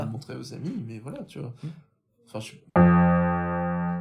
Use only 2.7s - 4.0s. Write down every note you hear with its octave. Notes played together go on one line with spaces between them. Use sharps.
F2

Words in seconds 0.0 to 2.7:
montrer aux amis, mais voilà, tu vois. Hmm. Enfin, je...